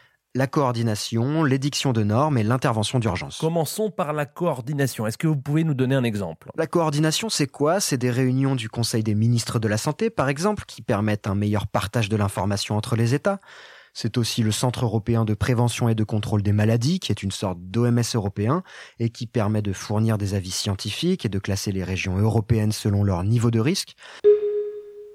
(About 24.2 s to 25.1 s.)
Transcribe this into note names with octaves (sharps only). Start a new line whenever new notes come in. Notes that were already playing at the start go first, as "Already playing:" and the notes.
G#4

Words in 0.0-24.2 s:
la coordination, l'édiction de normes et l'intervention d'urgence. Commençons par la coordination. Est-ce que vous pouvez nous donner un exemple? La coordination, c'est quoi? C'est des réunions du Conseil des ministres de la Santé, par exemple, qui permettent un meilleur partage de l'information entre les États. C'est aussi le Centre européen de prévention et de contrôle des maladies, qui est une sorte d'OMS européen et qui permet de fournir des avis scientifiques et de classer les régions européennes selon leur niveau de risque.